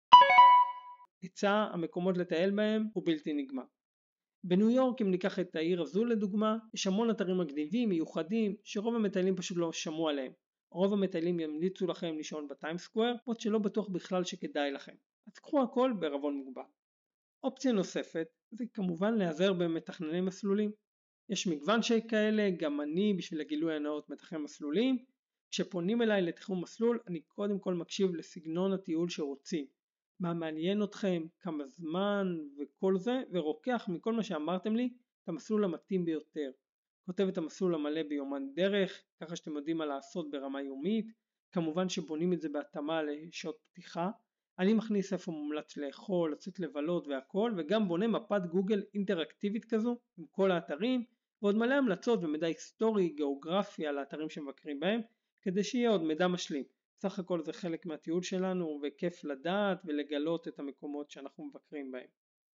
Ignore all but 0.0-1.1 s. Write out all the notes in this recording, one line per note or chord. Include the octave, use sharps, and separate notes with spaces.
B5
C#5
F#5
B5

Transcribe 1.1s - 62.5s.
היצע המקומות לטייל בהם הוא בלתי נגמר. בניו יורק אם ניקח את העיר הזו לדוגמה, יש המון אתרים מגניבים, מיוחדים, שרוב המטיילים פשוט לא שמעו עליהם. רוב המטיילים ימליצו לכם לישון בטיים סקוואר, למרות שלא בטוח בכלל שכדאי לכם. אז קחו הכל בערבון מוגבל. אופציה נוספת זה כמובן להיעזר במתכנני מסלולים. יש מגוון שכאלה, גם אני בשביל הגילוי הנאות מתכנן מסלולים. כשפונים אליי לתכנון מסלול אני קודם כל מקשיב לסגנון הטיול שרוצים. מה מעניין אתכם, כמה זמן וכל זה, ורוקח מכל מה שאמרתם לי את המסלול המתאים ביותר. כותב את המסלול המלא ביומן דרך, ככה שאתם יודעים מה לעשות ברמה יומית, כמובן שבונים את זה בהתאמה לשעות פתיחה, אני מכניס איפה מומלץ לאכול, לצאת לבלות והכל, וגם בונה מפת גוגל אינטראקטיבית כזו, עם כל האתרים, ועוד מלא המלצות ומידע היסטורי, גיאוגרפי על האתרים שמבקרים בהם, כדי שיהיה עוד מידע משלים. סך הכל זה חלק מהטיול שלנו וכיף לדעת ולגלות את המקומות שאנחנו מבקרים בהם.